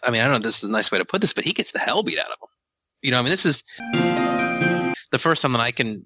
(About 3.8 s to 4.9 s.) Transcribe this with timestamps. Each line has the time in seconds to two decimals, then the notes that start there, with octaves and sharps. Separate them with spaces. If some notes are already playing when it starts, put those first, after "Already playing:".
Already playing: A#3 G5
3.93 F3 C4 F5
4.16 D#5
4.39 G5
4.61 F3 C4 G5